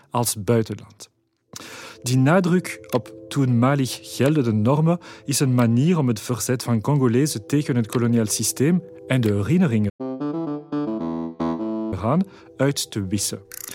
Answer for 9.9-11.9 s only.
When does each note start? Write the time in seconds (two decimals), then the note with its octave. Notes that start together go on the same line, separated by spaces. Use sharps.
10.00 C3
10.20 D3
10.33 E3
10.46 D3
10.72 D3
10.86 A2
10.99 E2
11.39 E2
11.59 A2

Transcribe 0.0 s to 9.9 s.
als buitenland. Die nadruk op toenmalig geldende normen is een manier om het verzet van Congolezen tegen het koloniaal systeem en de herinneringen